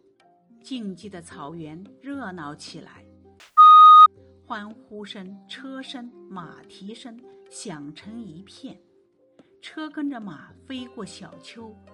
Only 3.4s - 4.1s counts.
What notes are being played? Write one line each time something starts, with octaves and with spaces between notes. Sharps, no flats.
D#6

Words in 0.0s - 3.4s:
静寂的草原热闹起来，